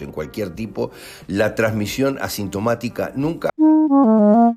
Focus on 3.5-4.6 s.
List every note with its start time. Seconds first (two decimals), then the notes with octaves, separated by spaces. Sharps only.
3.59 D#4
3.89 C#4
4.04 A3
4.19 G#3
4.34 A#3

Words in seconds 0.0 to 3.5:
en cualquier tipo, la transmisión asintomática nunca